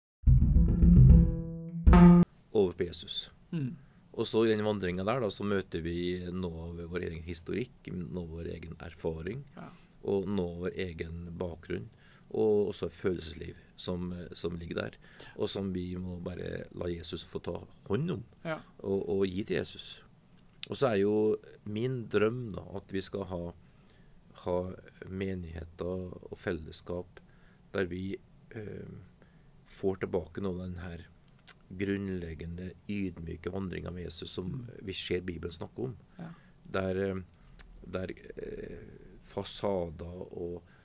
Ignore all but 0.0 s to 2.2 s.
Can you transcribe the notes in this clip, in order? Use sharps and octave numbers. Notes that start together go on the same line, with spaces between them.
C3
D3
E3
F3
F3
C3
E3
E3
F3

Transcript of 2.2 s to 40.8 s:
over på Jesus. Mm. Og så i den vandringa der da, så møter vi noe av vår egen historikk, noe av vår egen erfaring, ja. og noe av vår egen bakgrunn. Og også et følelsesliv som, som, ligger der, og som vi må bare la Jesus få ta hånd om ja. og, og, gi til Jesus. Og så er jo min drøm da, at vi skal ha, ha menigheter og fellesskap der vi øh, får tilbake noe av den her grunnleggende ydmyke vandringa med Jesus som mm. vi ser Bibelen snakke om. Ja. Der, eh, der eh, fasader og,